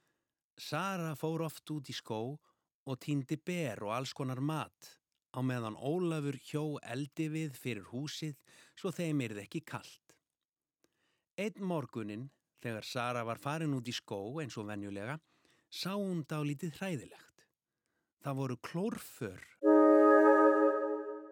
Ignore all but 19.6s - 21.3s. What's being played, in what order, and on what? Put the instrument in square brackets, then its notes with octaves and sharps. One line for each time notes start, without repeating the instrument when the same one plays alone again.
[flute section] D#4 G#4 C#5